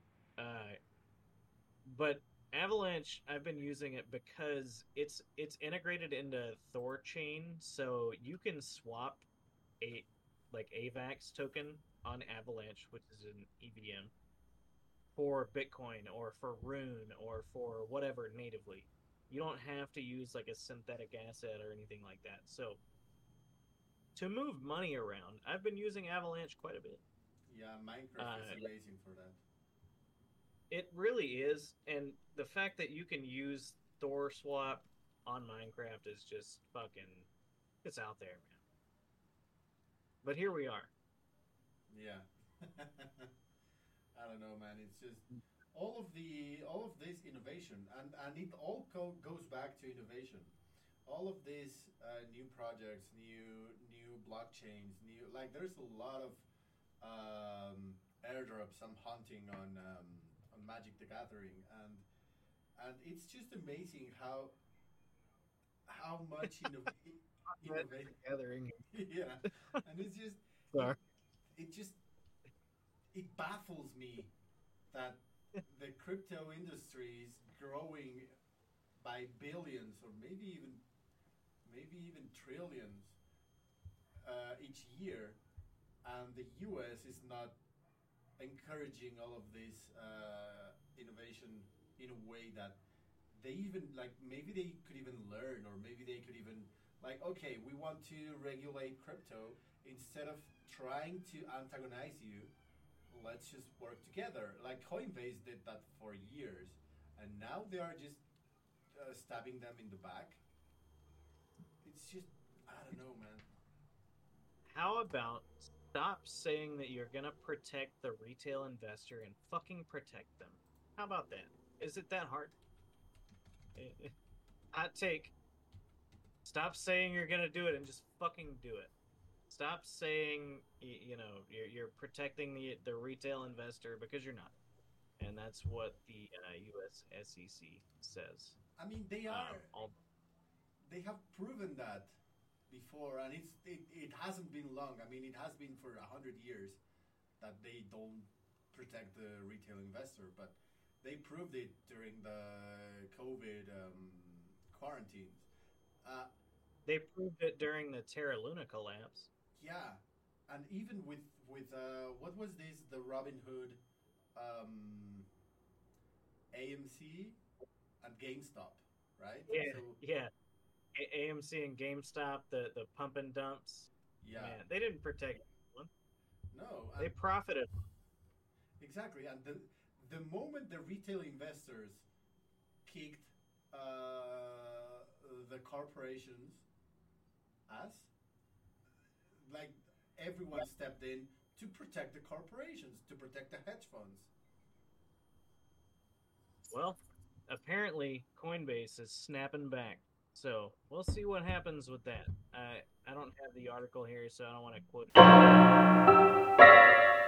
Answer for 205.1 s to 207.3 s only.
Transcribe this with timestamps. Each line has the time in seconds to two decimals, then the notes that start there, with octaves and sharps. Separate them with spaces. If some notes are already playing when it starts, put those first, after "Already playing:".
205.15 B1 F4 C5 C#5 A#5 F#7
206.07 G4 E6
206.59 C#5 D5 F5 E6 A#6 B6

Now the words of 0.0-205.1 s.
Uh, but Avalanche, I've been using it because it's it's integrated into Thorchain, so you can swap a like AVAX token on Avalanche, which is an EVM, for Bitcoin or for Rune or for whatever natively. You don't have to use like a synthetic asset or anything like that. So to move money around, I've been using Avalanche quite a bit. Yeah, Minecraft uh, is amazing for that. It really is, and the fact that you can use Thor swap on Minecraft is just fucking it's out there, man. But here we are. Yeah. I don't know, man. It's just all of the all of this innovation, and and it all co- goes back to innovation. All of these uh, new projects, new new blockchains, new like there's a lot of um, airdrops. I'm hunting on um, on Magic the Gathering, and and it's just amazing how how much innovation. Gathering. yeah, and it's just it, it just it baffles me that the crypto industry is growing by billions or maybe even maybe even trillions uh, each year, and the U.S. is not encouraging all of this uh, innovation in a way that they even like maybe they could even learn or maybe they could even like okay we want to regulate crypto instead of trying to antagonize you let's just work together like coinbase did that for years and now they are just uh, stabbing them in the back it's just i don't know man how about stop saying that you're going to protect the retail investor and fucking protect them. How about that? Is it that hard? Hot take. Stop saying you're going to do it and just fucking do it. Stop saying you know you're, you're protecting the the retail investor because you're not, and that's what the uh, U.S. SEC says. I mean, they are. Um, all... They have proven that before, and it's it, it hasn't been long. I mean, it has been for a hundred years that they don't protect the retail investor, but they proved it during the COVID um, quarantines. Uh, they proved it during the Terra Luna collapse. Yeah, and even with with uh, what was this? The Robinhood, um, AMC, and GameStop, right? Yeah, so, yeah. AMC and GameStop, the the pump and dumps. Yeah, man, they didn't protect anyone. No, they profited. Exactly, and the the moment the retail investors kicked uh, the corporations us, like everyone stepped in to protect the corporations, to protect the hedge funds. Well, apparently Coinbase is snapping back. So we'll see what happens with that. I I don't have the article here, so I don't want to quote